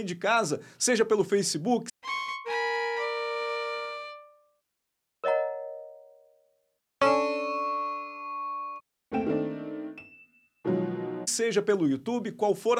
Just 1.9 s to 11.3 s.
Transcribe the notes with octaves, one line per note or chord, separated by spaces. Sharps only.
C6 C#6
A#4 G#5 B5
D5
A#4 C#5 D#5 F#5 A#5
C#4 D4 A4 C#6
F#1 D2 A3 C4 G5 E7
D#3 A3 C4 D4
E7
B2 D#3 F3 F#3 G#3